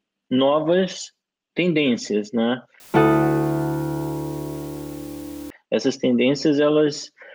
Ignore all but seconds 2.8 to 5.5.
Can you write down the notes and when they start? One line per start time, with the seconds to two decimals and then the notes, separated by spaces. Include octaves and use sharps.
2.94 D2 E4 A4 F#5 D#6